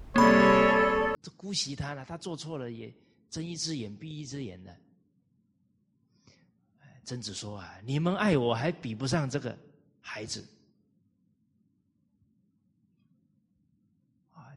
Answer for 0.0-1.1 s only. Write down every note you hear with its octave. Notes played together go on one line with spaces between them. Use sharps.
C3 G3 A#3 G#4 A4 C#5 D5 B5